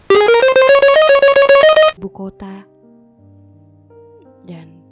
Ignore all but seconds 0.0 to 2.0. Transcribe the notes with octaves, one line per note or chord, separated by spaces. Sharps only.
G4
G#4
A#4
C5
C5
C#5
C#5
D#5
C#5
C#5
C#5
C#5
D#5
D#5